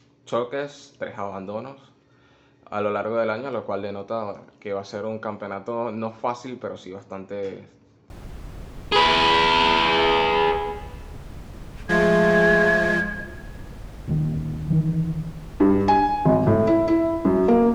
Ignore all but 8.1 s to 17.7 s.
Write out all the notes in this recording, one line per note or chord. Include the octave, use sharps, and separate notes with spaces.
G#4 B4
F3 G#3 A3 F4 G#4 G#6
D1 D#2 D#3
D#3 E3
G2
G#5
G#1
A2
E4
E4
F#2
A#3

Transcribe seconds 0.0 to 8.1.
choques, tres abandonos a lo largo del año, lo cual denota que va a ser un campeonato no fácil, pero sí bastante